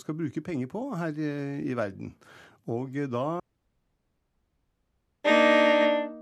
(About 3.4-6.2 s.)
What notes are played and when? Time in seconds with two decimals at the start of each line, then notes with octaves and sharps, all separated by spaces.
5.25 A#3 D4 D#4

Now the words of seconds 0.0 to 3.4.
skal bruke penger på her eh, i verden. Og eh, da